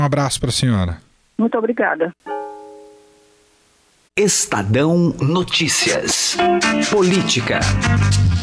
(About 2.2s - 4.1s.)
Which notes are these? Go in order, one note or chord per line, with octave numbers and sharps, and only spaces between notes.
D#4 G#4 C5 C#5 G#5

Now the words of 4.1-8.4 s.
Estadão Notícias. Política.